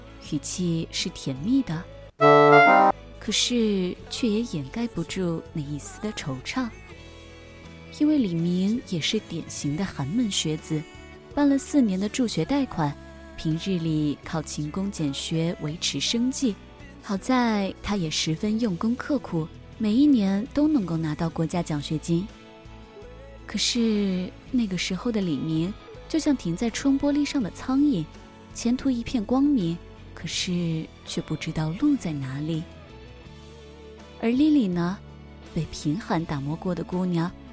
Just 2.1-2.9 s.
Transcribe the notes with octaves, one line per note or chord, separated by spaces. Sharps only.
D3 E5
F5
G3 C4 D#4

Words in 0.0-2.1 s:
语气是甜蜜的，